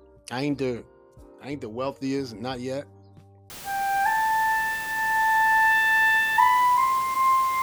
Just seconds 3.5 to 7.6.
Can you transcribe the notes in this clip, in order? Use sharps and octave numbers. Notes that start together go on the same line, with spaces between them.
G5
A5
B5
C6
C6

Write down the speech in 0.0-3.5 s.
I ain't the I ain't the wealthiest, not yet.